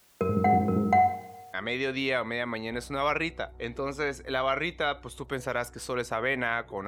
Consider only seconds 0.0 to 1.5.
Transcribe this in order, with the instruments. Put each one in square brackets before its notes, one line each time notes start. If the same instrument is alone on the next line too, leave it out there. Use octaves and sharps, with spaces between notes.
[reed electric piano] F#2 [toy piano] A#4
[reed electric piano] G#2
F#2
[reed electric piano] G#2 [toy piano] F#5
[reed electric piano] F#2
G#2
[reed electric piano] F#2 [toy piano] A#4
[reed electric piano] G#2
F#2
[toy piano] F#5